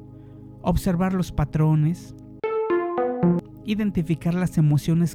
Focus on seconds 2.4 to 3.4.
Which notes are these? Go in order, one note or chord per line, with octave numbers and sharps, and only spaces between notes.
A4
F4
B3
F3